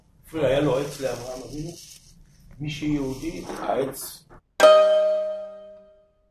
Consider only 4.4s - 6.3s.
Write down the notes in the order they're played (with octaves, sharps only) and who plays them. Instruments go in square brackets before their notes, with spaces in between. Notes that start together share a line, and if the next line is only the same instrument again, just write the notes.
[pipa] G3 D#5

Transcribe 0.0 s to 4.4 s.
היה לו עץ לאברהם. מי שיהודי, העץ